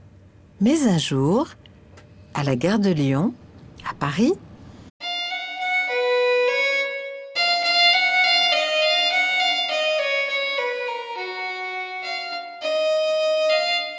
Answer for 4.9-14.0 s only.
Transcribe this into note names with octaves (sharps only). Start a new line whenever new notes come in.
F5
F#5
F#5
B4
C#5
F5
F5
F#5
F5
D#5
F5
F#5
F5
D#5
C#5
C#5
B4
A#4
F#4
F5
D#5
F5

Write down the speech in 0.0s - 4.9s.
Mais un jour, à la gare de Lyon, à Paris,